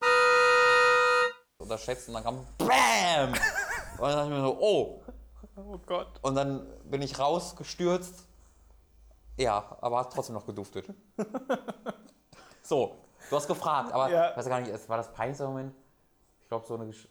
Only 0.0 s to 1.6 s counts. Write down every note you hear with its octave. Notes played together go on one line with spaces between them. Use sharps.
B4 A#5 D#6 F6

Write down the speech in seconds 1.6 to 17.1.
unterschätzt und dann kam BAM! Und dann dachte ich mir so, oh! Oh Gott. Und dann bin ich rausgestürzt. Ja, aber hat trotzdem noch geduftet. So, du hast gefragt, aber Ja. ich weiß gar nicht, war das peinlichste Moment. Ich glaube, so eine Gesch